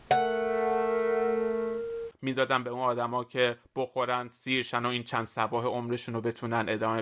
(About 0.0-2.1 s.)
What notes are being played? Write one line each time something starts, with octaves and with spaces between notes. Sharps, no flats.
A3 A#4 F#5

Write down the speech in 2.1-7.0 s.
می‌دادن به اون آدما که بخورن سیرشن و این چند سباه عمرشون رو بتونن ادامه